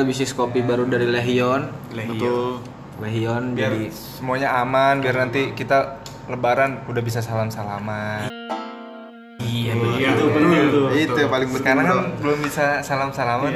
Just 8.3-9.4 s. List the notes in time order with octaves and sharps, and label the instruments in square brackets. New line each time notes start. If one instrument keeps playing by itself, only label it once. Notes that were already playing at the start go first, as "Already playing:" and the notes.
Already playing: [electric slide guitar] A#3
[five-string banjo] A3 C4 E4 G4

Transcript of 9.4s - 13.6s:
iya Itu benar itu. Itu yang paling. Sekarang kan belum bisa salam-salaman